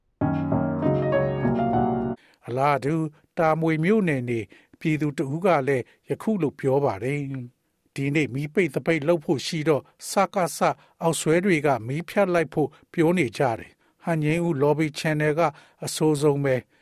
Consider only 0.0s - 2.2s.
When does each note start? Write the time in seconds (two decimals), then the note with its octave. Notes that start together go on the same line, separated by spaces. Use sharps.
0.21 F#2 D#3 A#3 C#4
0.52 F#2 D#3 A#3
0.82 C#2 C#3 F#3 D#4
1.02 D#5
1.12 C#2 C#3 F#3 C#5
1.43 C2 A#2 F#3 A#3
1.59 F5
1.73 C2 A#2 F#3 A#3 F#5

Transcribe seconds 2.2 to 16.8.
အလားတူတာမွေမြို့နယ်နေပြည်သူတဦးကလည်းယခုလိုပြောပါတယ်ဒီနေ့မီးပိတ်သပိတ်လုပ်ဖို့ရှိတော့စကားဆအောက်ဆွဲတွေကမီးဖြတ်လိုက်ဖို့ပြောနေကြတယ် ဟန်ငင်းဦး lobby channel က အဆိုးဆုံးပဲ